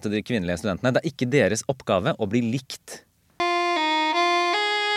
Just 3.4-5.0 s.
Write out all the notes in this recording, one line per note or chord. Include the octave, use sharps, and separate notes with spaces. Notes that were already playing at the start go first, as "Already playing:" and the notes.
Already playing: F4
D#4
F4
G#4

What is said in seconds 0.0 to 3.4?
til de kvinnelige studentene, det er ikke deres oppgave å bli likt.